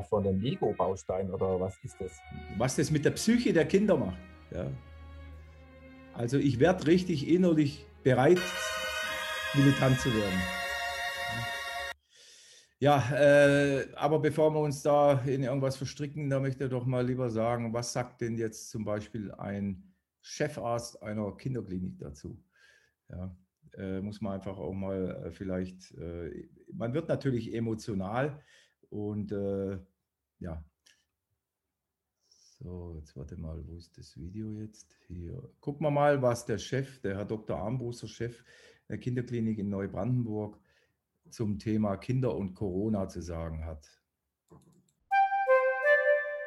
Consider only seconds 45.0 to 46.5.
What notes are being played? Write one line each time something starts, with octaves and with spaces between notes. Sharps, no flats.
G5
C5
D5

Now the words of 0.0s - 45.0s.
vor einem Lego-Baustein oder was ist das? Was das mit der Psyche der Kinder macht. Ja. Also ich werde richtig innerlich bereit, militant zu werden. Ja, äh, aber bevor wir uns da in irgendwas verstricken, da möchte ich doch mal lieber sagen, was sagt denn jetzt zum Beispiel ein Chefarzt einer Kinderklinik dazu? Ja, äh, muss man einfach auch mal äh, vielleicht, äh, man wird natürlich emotional und äh, ja. So, jetzt warte mal, wo ist das Video jetzt? Hier. Gucken wir mal, was der Chef, der Herr Dr. Armbruster, Chef der Kinderklinik in Neubrandenburg, zum Thema Kinder und Corona zu sagen hat?